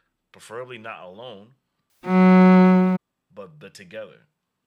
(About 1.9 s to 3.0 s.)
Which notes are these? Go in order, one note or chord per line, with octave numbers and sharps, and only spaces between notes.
F#3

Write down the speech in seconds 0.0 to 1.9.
preferably not alone,